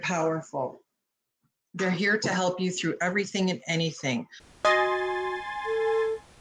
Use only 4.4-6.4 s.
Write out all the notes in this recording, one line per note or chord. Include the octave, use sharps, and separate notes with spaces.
F#4 D#5 G#5 C6 A6
A4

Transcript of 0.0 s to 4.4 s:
powerful. They're here to help you through everything and anything.